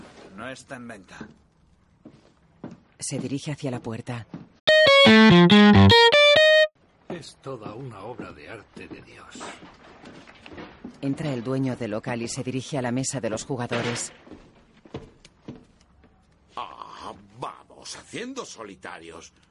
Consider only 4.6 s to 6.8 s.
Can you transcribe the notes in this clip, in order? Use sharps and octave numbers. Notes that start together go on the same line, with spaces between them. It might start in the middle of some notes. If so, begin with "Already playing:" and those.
D#5
C#5
A3
F3
G#3
G2
A#4
D5
D#5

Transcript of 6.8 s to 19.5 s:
Es toda una obra de arte de Dios. Entra el dueño del local y se dirige a la mesa de los jugadores. Ah, vamos, haciendo solitarios.